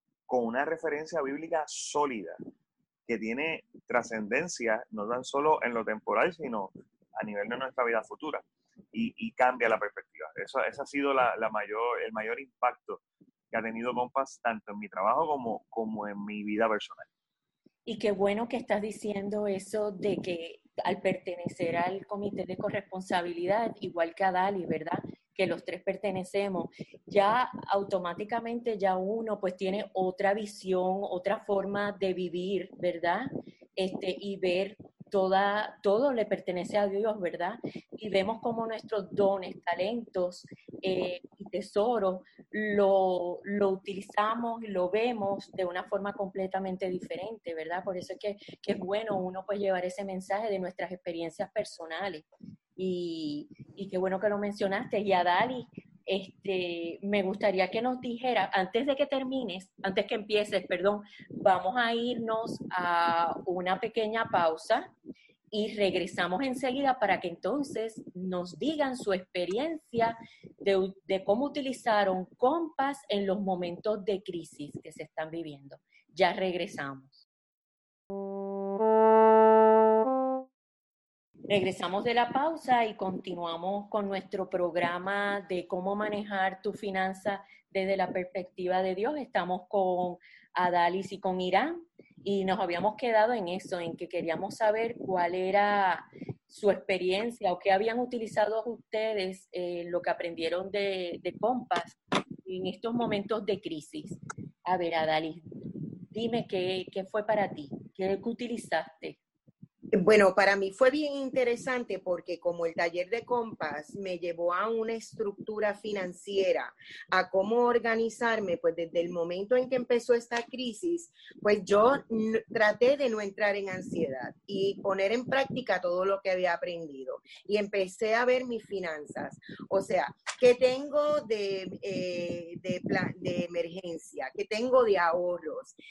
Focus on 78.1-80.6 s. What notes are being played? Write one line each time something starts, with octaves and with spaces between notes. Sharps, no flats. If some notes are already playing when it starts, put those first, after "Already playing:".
Already playing: G3
A3
C4